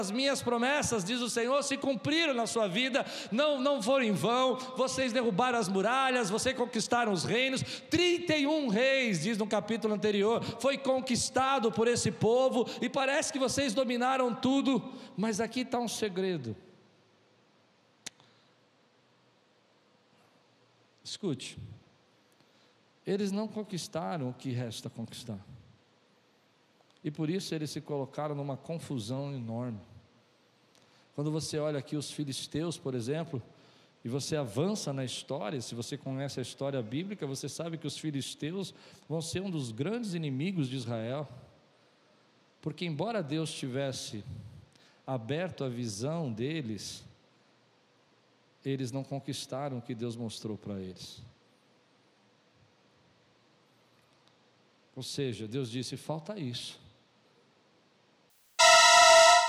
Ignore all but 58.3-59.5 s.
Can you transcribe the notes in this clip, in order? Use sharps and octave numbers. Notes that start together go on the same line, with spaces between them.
E5 F5 A#5 B5 E6 B6